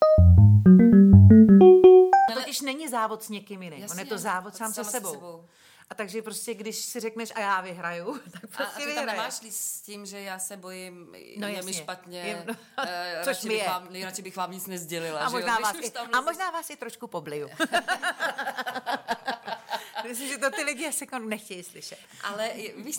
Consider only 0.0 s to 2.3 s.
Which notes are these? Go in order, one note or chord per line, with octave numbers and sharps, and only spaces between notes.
D#5
F2
G#2
F#3
A#3
G3
G2
A3
G3
F#4
F#4
G5